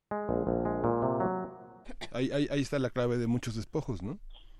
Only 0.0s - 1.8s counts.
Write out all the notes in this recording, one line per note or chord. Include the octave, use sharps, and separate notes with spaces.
G#3
A#1
A#1
G#3
A#2
C3
F#3